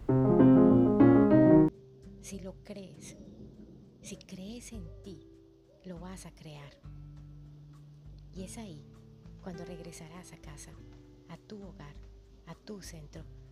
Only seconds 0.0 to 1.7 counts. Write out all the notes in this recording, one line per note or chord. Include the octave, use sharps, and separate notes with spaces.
C3
F3 G#3
C3 C4
F3 G#3
A#2
G#3
A#2 C#4
G#3
C3 D#4
D#3 F#3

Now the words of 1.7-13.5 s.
si lo crees, si crees en ti, lo vas a crear. Y es ahí cuando regresarás a casa, a tu hogar, a tu centro,